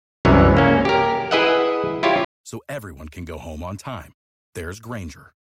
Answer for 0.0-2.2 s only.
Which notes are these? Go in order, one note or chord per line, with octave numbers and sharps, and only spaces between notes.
C2 F#2 C3 E3 G#3 C#5
A#3 C#4
G4 A#4
E4 G#4 B4 D#5 E5 F#5
E4 F4 G4 C#5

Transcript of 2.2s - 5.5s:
so everyone can go home on time, there's Grainger,